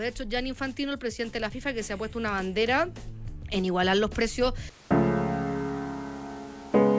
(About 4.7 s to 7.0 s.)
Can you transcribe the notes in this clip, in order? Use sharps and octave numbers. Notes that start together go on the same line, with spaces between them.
C#2 C#3 F3 A3
C#3 G#3 B3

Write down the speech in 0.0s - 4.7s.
De hecho, Gianni Infantino, el presidente de la FIFA, que se ha puesto una bandera en igualar los precios